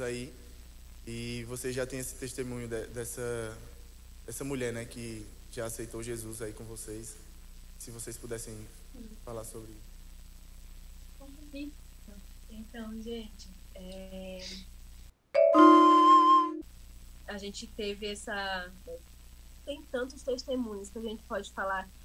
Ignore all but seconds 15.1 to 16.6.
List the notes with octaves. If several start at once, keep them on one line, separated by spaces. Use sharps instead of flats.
C#5 D5 E5
D#4 F4 C6